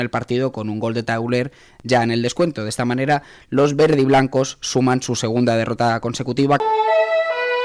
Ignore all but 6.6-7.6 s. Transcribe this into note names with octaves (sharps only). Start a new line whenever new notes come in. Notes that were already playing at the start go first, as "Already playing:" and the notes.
Already playing: A4
E5
B4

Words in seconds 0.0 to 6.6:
el partido con un gol de Tauler ya en el descuento. De esta manera, los verde y blancos suman su segunda derrota consecutiva,